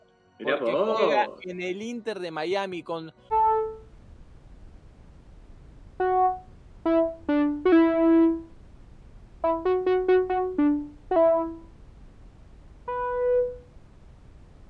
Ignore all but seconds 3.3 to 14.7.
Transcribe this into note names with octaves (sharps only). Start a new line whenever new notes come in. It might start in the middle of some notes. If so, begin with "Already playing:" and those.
Already playing: A4
F#4
E4
D4
F#4
E4
E4
F#4
F#4
F#4
F#4
D4
F#4
E4
B4